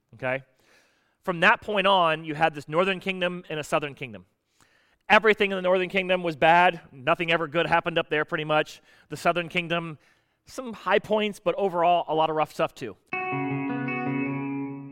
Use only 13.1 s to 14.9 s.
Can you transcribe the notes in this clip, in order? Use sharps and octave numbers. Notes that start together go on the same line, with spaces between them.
F#4
C#3
C#3
B3
F#4
C#3
C#3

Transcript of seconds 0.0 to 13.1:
Okay? From that point on, you had this northern kingdom and a southern kingdom. Everything in the northern kingdom was bad. Nothing ever good happened up there, pretty much. The southern kingdom some high points, but overall, a lot of rough stuff too.